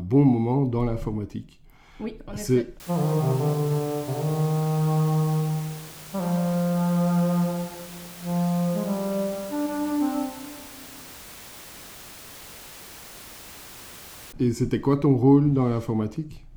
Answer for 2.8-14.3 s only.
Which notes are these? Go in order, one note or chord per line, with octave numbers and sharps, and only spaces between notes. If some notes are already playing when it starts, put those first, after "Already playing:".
F3
D3
D#3
C3
D3
D3
C3
D3
D#3
G3
F3
F3
G#3
G3
D4
D4
D4
C4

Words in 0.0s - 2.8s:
bon moment dans l'informatique. Oui, en effet.